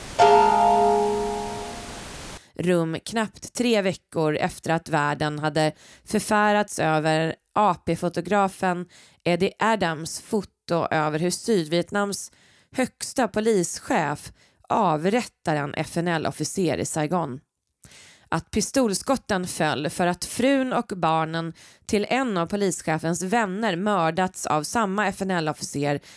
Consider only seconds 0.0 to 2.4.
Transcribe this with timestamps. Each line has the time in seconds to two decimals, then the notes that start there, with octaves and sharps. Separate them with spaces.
0.19 G#3 A#3 F5 A5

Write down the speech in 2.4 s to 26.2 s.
rum knappt tre veckor efter att världen hade förfärats över AP-fotografen Eddie Adams foto över hur Sydvietnams högsta polischef avrättar en FNL-officer i Saigon. Att pistolskotten föll för att frun och barnen till en av polischefens vänner mördats av samma FNL-officer